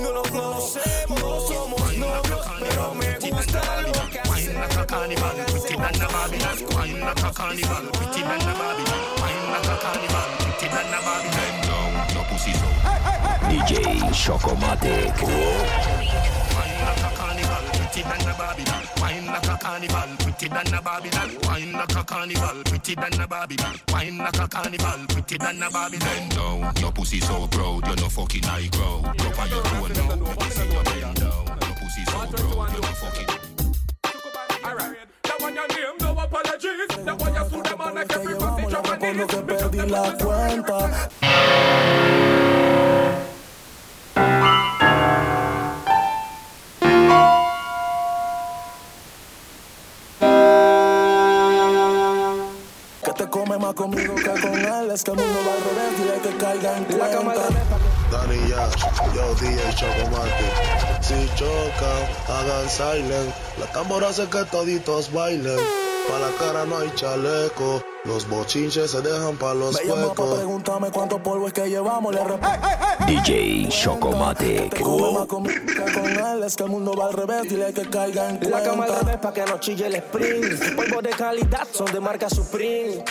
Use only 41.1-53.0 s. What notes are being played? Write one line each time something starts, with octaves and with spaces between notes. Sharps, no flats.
C#3 F3
C2 G3
B5 D6 E6 C7 F7 F#7
D#1 D2 D#4 A5 G#6 F7
G5 A5
D#2 F4
F5 B5 C#6
G3 C4 E4 D#5